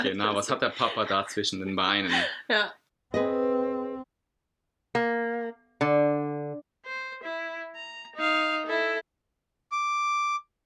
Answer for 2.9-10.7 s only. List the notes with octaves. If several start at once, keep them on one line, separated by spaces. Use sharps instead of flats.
C4 G#4 B4 D#5
A#3
D3
C5
E4
A#5
D#4 F5
E4 A4
D6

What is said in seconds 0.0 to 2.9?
Genau, was hat der Papa da zwischen den Beinen? Ja.